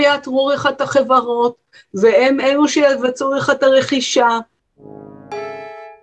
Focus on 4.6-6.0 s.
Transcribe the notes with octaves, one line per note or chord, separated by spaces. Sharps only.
G#1 C#3
G#4 A4 E5 G#5